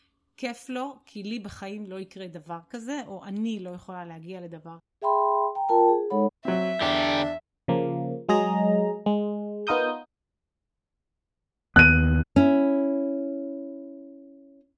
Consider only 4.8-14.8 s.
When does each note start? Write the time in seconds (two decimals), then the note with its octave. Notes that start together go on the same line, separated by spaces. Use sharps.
5.02 G#4 E5 G5 B5 C6
5.55 G5 A#5
5.69 F4 A#4 G5 A5
5.88 G#4
6.10 G#3 D#4 A4 C#5 F#5 B5
6.45 F#3 C4 E5
6.81 E2 D3 D4 G4
7.68 C#3 F3 A#3
8.29 F#3 G#3 G#4 D#5 A#5
9.06 G#3
9.67 B3 D#4 F4 A#4 D#6 G6
11.76 D#2 B3 F#6 D#7
12.36 C#4 E4